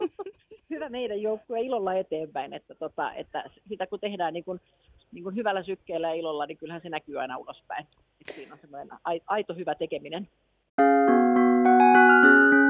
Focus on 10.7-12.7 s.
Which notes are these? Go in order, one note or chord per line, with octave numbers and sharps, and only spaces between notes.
C#4 G#4 F5
B3 F#4
B3 F#4
B3 F#4 F#5
G#5
B3 F#4 F#6
F6
C#4 G#4 F#6
C#4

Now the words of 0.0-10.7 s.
hyvä meidän joukkue ilolla eteenpäin, että, tota, että sitä kun tehdään niin kuin, niin kuin hyvällä sykkeellä ja ilolla, niin kyllähän se näkyy aina ulospäin. Että siinä on semmoinen aito hyvä tekeminen.